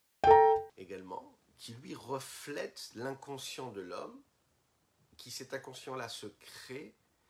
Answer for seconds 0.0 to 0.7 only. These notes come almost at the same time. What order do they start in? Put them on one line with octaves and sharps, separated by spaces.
G5 A4 A#5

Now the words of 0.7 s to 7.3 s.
également, qui lui reflète l'inconscient de l'homme, qui cet inconscient-là se crée